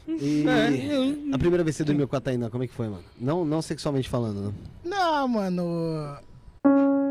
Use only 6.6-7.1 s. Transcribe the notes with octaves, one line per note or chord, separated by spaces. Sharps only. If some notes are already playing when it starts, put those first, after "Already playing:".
C#4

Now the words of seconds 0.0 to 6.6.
E É, eu- a primeira vez que você dormiu com a Tainá, como é que foi, mano? Não, não sexualmente falando, né? Não, mano.